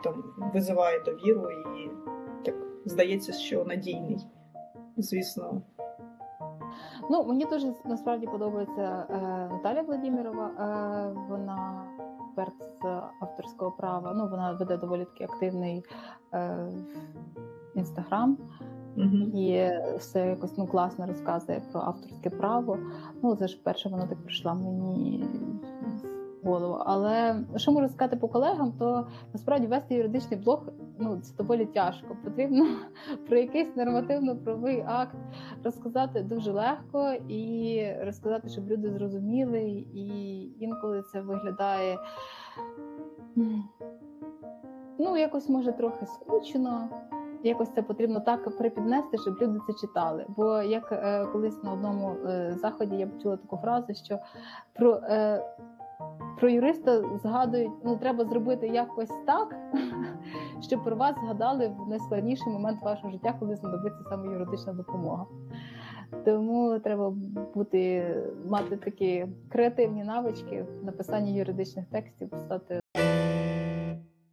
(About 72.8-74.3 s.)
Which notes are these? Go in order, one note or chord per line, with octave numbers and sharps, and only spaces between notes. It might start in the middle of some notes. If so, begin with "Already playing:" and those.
E2 F3 B4 D5 A5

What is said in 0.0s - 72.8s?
там визиває довіру і так здається, що надійний, звісно. Ну, мені дуже насправді подобається е, Наталя Владимирова. Е, вона експерт з авторського права. Ну, вона веде доволі таки активний інстаграм. Мгм. І все якось ну класно розказує про авторське право. Ну це ж перше воно так прийшло мені в голову. Але що можу сказати по колегам, то насправді вести юридичний блог ну це доволі тяжко. Потрібно про якийсь нормативно-правовий акт розказати дуже легко і розказати, щоб люди зрозуміли, і інколи це виглядає. Ну, якось може трохи скучно, якось це потрібно так припіднести, щоб люди це читали. Бо як е, колись на одному е, заході я почула таку фразу, що про, е, про юриста згадують, ну треба зробити якось так, щоб про вас згадали в найскладніший момент вашого життя, коли знадобиться саме юридична допомога. Тому треба бути мати такі креативні навички в написанні юридичних текстів, писати